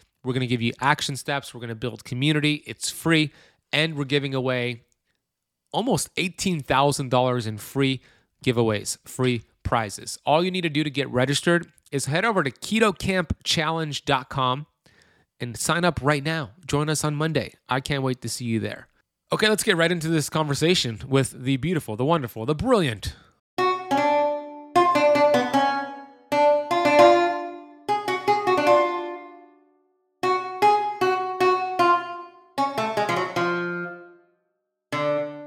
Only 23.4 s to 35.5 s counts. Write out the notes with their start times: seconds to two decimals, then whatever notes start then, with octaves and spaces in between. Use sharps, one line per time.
23.58 F#4
23.91 C#4
23.97 D4
24.76 F4
24.95 D4
25.15 D4
25.34 B3
25.54 C#4
26.32 D4
26.71 F4
26.85 D4
26.99 F4
27.89 G#4
28.08 F#4
28.28 G#4
28.47 F#4
28.57 D4
28.67 F4
30.23 F#4
30.62 G#4
31.01 F#4
31.40 F#4
31.79 F4
32.58 C#4
32.78 A3
32.97 G#3
33.09 F3
33.16 F#3
33.36 F3
34.92 D3